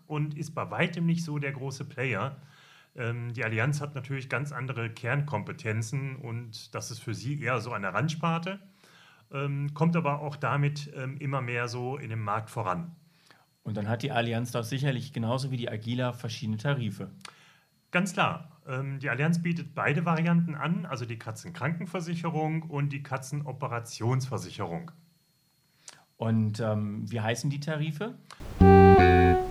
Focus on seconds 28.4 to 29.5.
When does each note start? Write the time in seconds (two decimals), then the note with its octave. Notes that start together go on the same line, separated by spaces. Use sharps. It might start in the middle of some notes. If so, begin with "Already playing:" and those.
28.61 F#2 G4
28.98 F2 F#4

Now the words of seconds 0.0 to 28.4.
und ist bei weitem nicht so der große Player. Ähm, die Allianz hat natürlich ganz andere Kernkompetenzen und das ist für sie eher so eine Randsparte, ähm, kommt aber auch damit ähm, immer mehr so in dem Markt voran. Und dann hat die Allianz doch sicherlich genauso wie die Agila verschiedene Tarife. Ganz klar. Ähm, die Allianz bietet beide Varianten an, also die Katzenkrankenversicherung und die Katzenoperationsversicherung. Und ähm, wie heißen die Tarife?